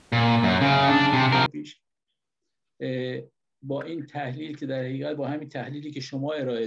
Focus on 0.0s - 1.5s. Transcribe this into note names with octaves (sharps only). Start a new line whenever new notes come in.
A#2
F#2
C#3
D4
C3
F3 A#4